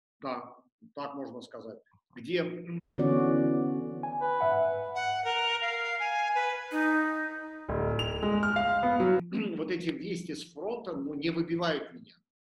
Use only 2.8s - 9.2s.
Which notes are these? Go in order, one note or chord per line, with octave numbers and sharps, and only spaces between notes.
D3 E3 B3 C#4 F#4 D5
G#5
B4
G#2 E5 F#5
F#5
A#4
F5
G#5
B4
D#4
D1
F7
G#3
F6
F5
B3
F#3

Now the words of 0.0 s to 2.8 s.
Да, так можно сказать. Где